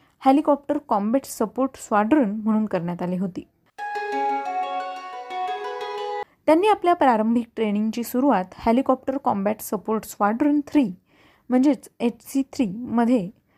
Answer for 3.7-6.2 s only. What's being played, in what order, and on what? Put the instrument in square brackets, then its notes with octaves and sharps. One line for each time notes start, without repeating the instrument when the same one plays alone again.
[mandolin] G#5
G#4
C#4
C#4
F#4
C#5
F#5
F#4
B4
F#4
G#4
B4
G#4
B4